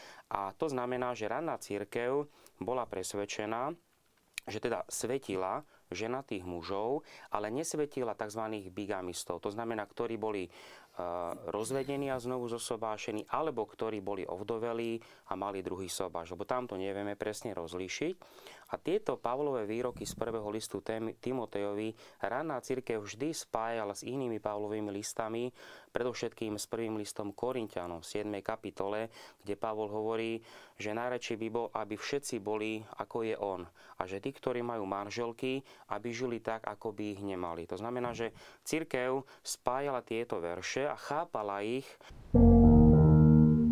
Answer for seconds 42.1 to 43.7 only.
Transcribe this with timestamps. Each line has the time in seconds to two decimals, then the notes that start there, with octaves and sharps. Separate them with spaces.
42.34 F1 A#3
42.64 D#2
42.93 D#2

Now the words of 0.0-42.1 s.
A to znamená, že ranná církev bola presvedčená, že teda svetila ženatých mužov, ale nesvetila tzv. bigamistov, to znamená, ktorí boli rozvedení a znovu zosobášení, alebo ktorí boli ovdovelí a mali druhý sobáš, lebo tamto nevieme presne rozlíšiť. A tieto Pavlové výroky z prvého listu Timotejovi ranná církev vždy spájala s inými Pavlovými listami, predovšetkým s prvým listom Korintianom v 7. kapitole, kde Pavol hovorí, že najradšej by bol, aby všetci boli ako je on a že tí, ktorí majú manželky, aby žili tak, ako by ich nemali. To znamená, že církev spájala tieto verše a chápala ich